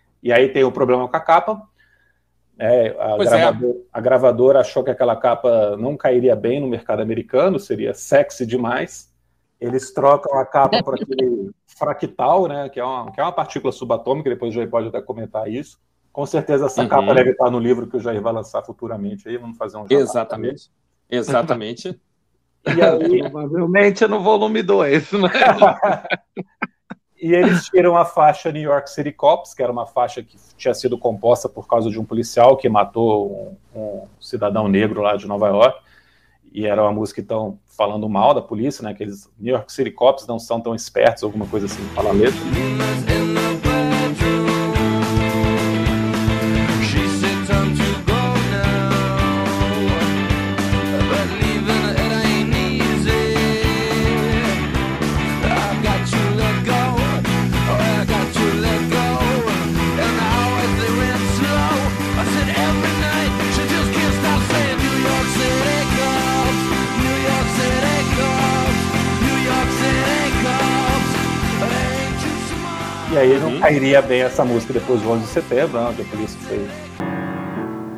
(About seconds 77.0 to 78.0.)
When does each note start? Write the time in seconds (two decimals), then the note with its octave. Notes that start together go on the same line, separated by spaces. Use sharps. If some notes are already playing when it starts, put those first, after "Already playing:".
Already playing: G#1 F#2 C#3 E3
77.55 B2 A3 E4